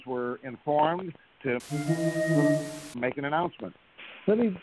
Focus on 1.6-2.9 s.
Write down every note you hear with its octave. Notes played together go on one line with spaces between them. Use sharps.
D3 F5
E3 D#5
E3 D#5
D#5
E3
D3 D#5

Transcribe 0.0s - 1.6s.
were informed to